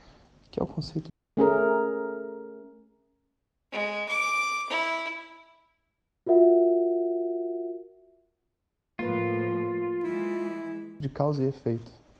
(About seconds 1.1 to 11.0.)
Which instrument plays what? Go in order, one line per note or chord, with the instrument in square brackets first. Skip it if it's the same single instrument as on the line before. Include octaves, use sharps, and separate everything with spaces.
[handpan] A3 C#4 G#4 A#4
[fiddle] G#3
D6
E4
[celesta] F4 F#4 A#4 E5 F#5
[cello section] A2 F3 [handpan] A#3 B4 [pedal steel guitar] F4
[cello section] E3 G#3 [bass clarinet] E4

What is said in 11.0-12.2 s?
de causa e efeito.